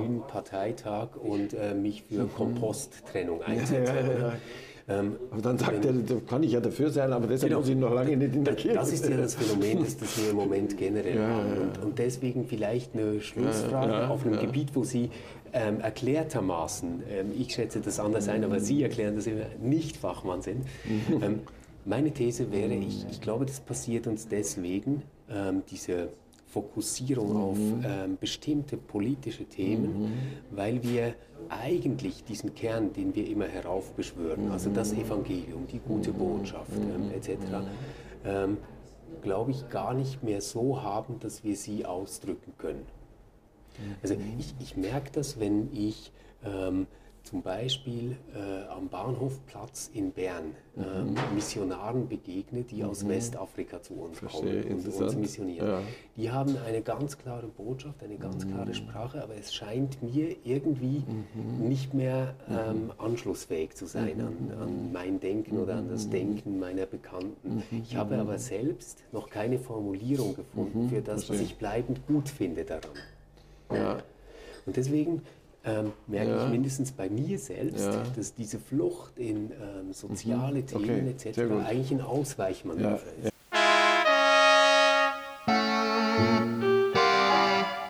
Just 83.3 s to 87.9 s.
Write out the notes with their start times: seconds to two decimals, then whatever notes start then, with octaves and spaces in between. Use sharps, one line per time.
83.53 G#3 E4 F4
84.06 C#4 D#5
85.48 A3 C#4 A4 F#5
86.17 A#2
86.61 G4
86.95 G3 G4 A#4 D5 F5 F#5 C6 D6
87.30 F#5 G#5 B5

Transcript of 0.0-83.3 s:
grünen Parteitag und äh, mich für Komposttrennung einsetze. Ähm, Aber dann sagt er, da kann ich ja dafür sein, aber deshalb Genau. muss ich noch lange nicht in der Kirche Das ist ja das Phänomen, das, das wir im Moment generell Ja, haben. Und, und deswegen vielleicht eine Schlussfrage Ja, ja, auf einem. Gebiet, wo Sie ähm, erklärtermaßen, ähm, ich schätze das anders ein, aber Sie erklären, dass Sie nicht Fachmann sind. Mhm. Ähm, meine These wäre, ich, ich glaube, das passiert uns deswegen, ähm, diese Fokussierung auf Mhm. ähm, bestimmte politische Themen, weil wir eigentlich diesen Kern, den wir immer heraufbeschwören, also das Evangelium, die gute Botschaft ähm, etc., ähm, glaube ich, gar nicht mehr so haben, dass wir sie ausdrücken können. Also ich, ich merke das, wenn ich ähm, zum Beispiel äh, am Bahnhofplatz in Bern äh, mhm. Missionaren begegne, die mhm. aus Westafrika zu uns Verstehe, kommen und uns missionieren. Ja. Die haben eine ganz klare Botschaft, eine ganz mhm. klare Sprache, aber es scheint mir irgendwie mhm. nicht mehr ähm, mhm. anschlussfähig zu sein mhm. an, an, mein Denken oder an das Denken meiner Bekannten. Ich habe aber selbst noch keine Formulierung gefunden für das, was ich bleibend gut finde daran. Ja. Und deswegen ähm, merke ja. ich mindestens bei mir selbst, ja. dass diese Flucht in ähm, soziale mhm. Themen okay. etc. eigentlich ein Ausweichmanöver ja, ist.